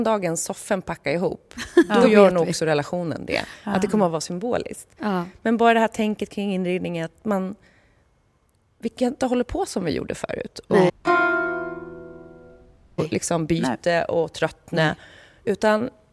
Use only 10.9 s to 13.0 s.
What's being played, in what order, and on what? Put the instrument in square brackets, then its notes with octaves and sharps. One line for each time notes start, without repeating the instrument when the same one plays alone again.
[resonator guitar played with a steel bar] E2 E3 F4 F#4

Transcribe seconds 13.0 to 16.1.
och liksom byta och tröttna. Utan